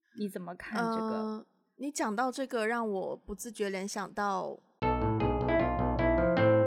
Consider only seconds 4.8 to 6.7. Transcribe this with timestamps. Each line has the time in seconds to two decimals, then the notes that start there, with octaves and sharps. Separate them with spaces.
4.82 B1 A4
5.01 A2
5.20 B1 G#4
5.41 B1
5.48 E4
5.60 B1 F4
5.79 B1
5.99 B1 E4
6.18 F3
6.37 A2 C4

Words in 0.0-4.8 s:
你怎么看这个？你讲到这个，让我不自觉联想到